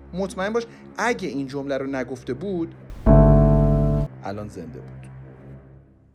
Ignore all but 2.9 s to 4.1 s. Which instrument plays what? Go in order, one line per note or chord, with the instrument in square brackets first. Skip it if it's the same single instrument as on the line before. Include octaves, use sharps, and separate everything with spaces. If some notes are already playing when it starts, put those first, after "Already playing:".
[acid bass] G#1 [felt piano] D3 A3